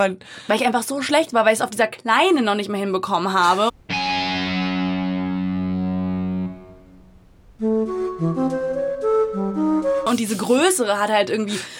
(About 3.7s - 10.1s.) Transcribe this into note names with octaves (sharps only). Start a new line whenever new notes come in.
F#2 G#5
A3
F#4
E3
C4
C5
C#5
A4
G3
D#4
C#5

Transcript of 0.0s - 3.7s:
Weil weil ich einfach so schlecht war, weil ich es auf dieser kleinen noch nicht mehr hinbekommen habe.